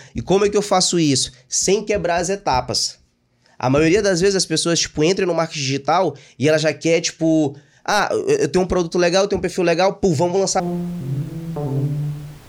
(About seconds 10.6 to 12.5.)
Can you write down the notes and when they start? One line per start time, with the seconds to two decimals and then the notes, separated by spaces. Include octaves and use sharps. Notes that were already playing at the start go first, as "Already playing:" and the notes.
Already playing: F3
11.01 C3
11.12 D3
11.22 E3
11.56 D3
11.66 C3
11.77 D3